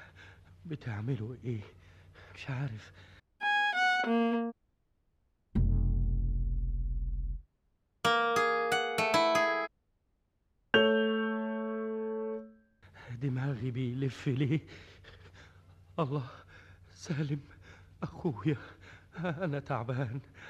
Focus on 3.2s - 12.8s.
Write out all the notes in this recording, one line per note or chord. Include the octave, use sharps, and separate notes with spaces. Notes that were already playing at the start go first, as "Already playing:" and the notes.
G#5
F#5
A#3
F1 B1
A#3
G#4
F#5
A3
E4
G#4
A3 C#5 G6 F7